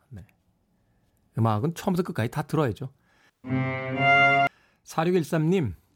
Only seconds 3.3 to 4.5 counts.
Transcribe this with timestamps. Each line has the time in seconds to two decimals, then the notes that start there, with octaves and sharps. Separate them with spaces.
3.47 C3
3.94 C#3 F5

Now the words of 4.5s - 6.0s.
4613님,